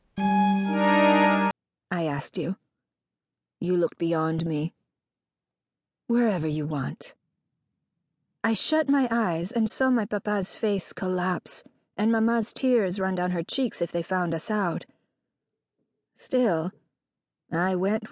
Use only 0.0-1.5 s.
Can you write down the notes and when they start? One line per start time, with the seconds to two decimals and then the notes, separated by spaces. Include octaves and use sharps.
0.18 G3 G#5
0.67 D4 D#4 A#4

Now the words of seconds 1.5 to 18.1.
I asked you. You looked beyond me. Wherever you want. I shut my eyes and saw my papa's face collapse and Mamma's tears run down her cheeks if they found us out. Still, I went